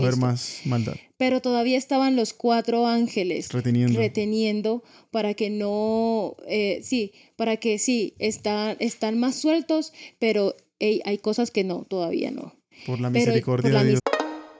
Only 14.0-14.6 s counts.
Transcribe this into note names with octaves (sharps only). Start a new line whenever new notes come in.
C#5
D#5
D#4